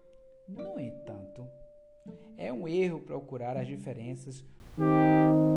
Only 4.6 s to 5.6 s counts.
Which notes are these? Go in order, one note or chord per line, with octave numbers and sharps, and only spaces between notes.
D#3 C4 D#4 G4